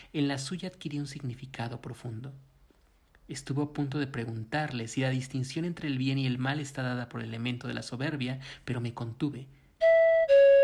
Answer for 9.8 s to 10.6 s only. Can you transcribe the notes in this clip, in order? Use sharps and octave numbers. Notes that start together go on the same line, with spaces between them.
E5
C#5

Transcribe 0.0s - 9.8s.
en la suya adquirió un significado profundo. Estuvo a punto de preguntarle si la distinción entre el bien y el mal está dada por el elemento de la soberbia, pero me contuve.